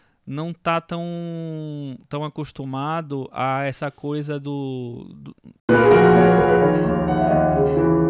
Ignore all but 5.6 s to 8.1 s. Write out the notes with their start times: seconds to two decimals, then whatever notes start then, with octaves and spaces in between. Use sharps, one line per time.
5.69 A#2 B4
5.76 A#4
5.84 G#4
5.91 A#1 F#4 A#4
6.15 A#2 C#5
6.26 B4
6.37 A#1 A#4
6.48 G#4 B4
6.61 D#3 A#4 C#5
6.84 D#2
7.08 D#3 F#5
7.17 E5
7.26 D#2 D#5 F#5
7.53 C#3
7.77 E3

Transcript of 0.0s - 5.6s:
não tá tão, tão acostumado a essa coisa do, do-